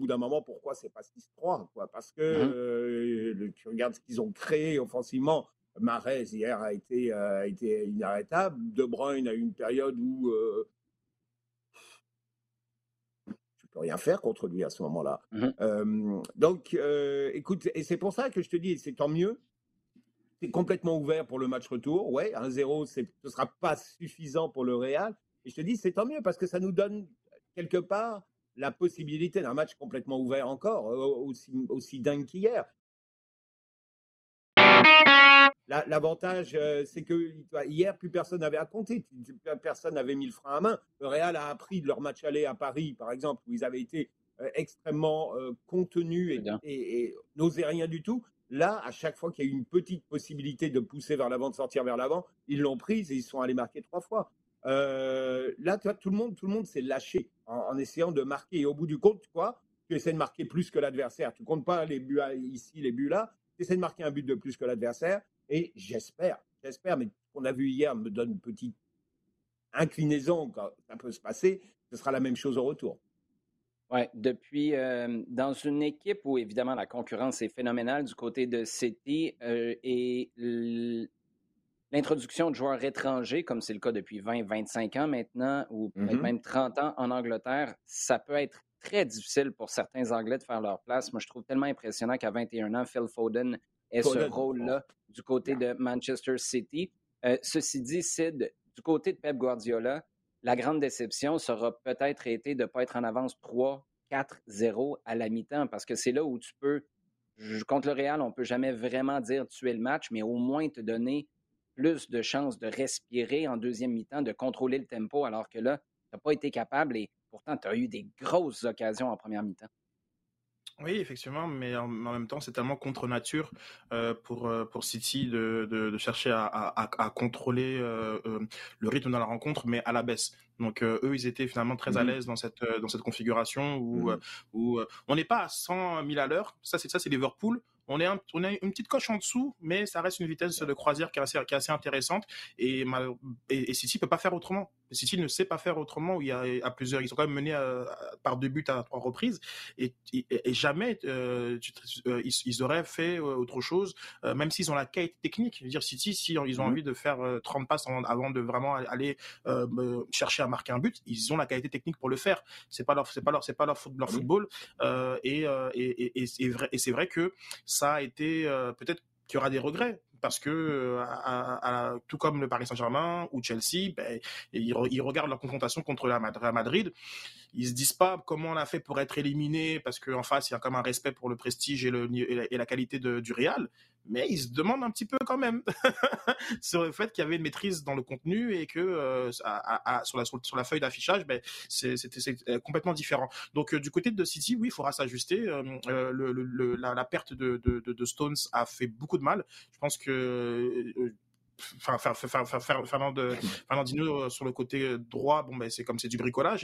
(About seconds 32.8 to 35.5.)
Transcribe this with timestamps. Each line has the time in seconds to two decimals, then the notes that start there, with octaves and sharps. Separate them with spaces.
34.59 B2 G3
34.85 D#4
35.07 C#4